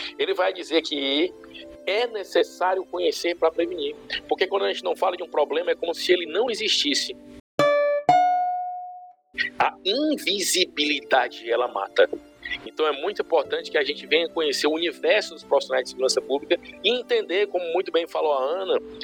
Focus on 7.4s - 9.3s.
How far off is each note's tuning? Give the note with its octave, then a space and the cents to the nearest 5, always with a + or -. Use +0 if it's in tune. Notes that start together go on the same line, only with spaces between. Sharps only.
D5 -20
F#5 -40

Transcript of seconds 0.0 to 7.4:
ele vai dizer que é necessário conhecer para prevenir. Porque quando a gente não fala de um problema, é como se ele não existisse.